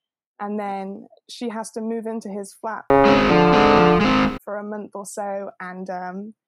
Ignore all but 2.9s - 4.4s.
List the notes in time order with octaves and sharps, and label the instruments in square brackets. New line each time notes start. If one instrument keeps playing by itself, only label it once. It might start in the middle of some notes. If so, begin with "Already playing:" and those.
Already playing: [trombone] C#3
[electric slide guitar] G#3 C4
[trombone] D3 [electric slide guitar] F3
[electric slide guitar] G#3 C4
F3
G#3 C4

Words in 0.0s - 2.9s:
And then she has to move into his flat